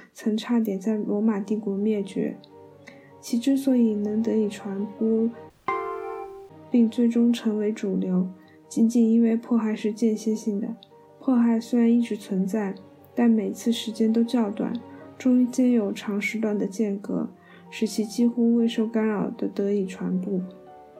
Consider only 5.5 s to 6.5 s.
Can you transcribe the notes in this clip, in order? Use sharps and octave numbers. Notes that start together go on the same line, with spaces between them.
F4 G4 A4 G5 C6